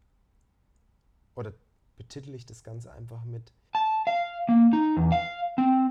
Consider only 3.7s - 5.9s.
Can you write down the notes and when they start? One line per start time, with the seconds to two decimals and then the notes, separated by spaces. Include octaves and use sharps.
3.75 A5
4.07 F5
4.49 A#3
4.73 D#4
4.97 E2
5.12 F5
5.58 C4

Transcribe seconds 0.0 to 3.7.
oder betitel ich das Ganze einfach mit